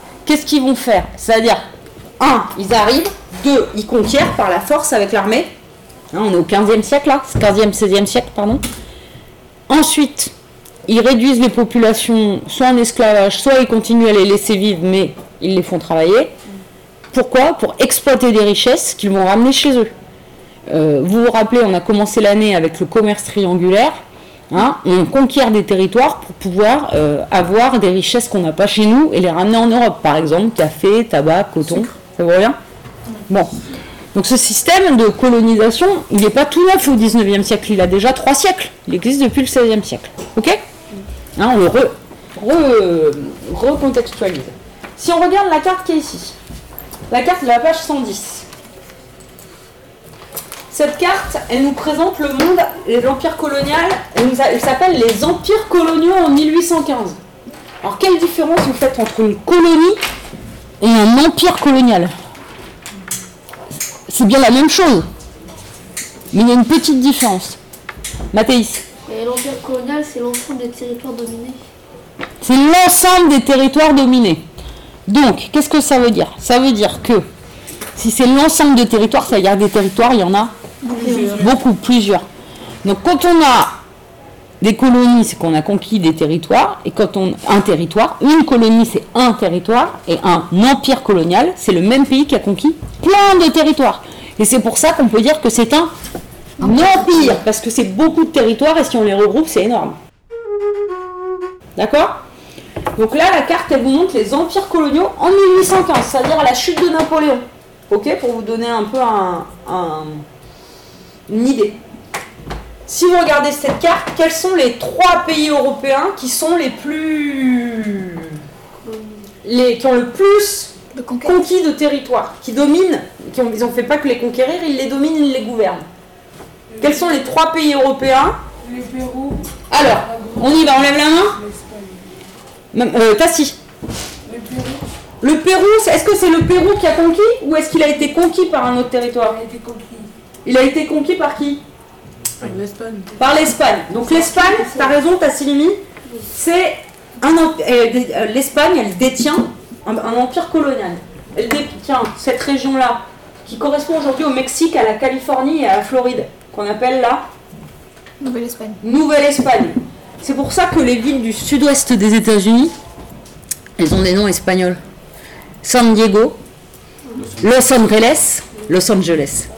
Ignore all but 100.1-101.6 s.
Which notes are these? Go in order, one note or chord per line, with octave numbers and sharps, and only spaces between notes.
A#4
G#4
G#4
G#4
F#4
F#4